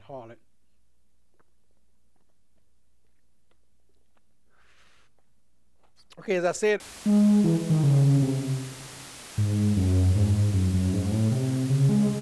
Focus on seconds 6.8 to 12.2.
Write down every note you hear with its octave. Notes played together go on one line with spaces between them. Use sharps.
G#3
E3
D#3
C#3
C3
G#2
F#2
G#2
F#2
F#2
G#2
A2
C3
C#3
G#3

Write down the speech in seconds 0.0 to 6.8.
harlot. Okay, as I said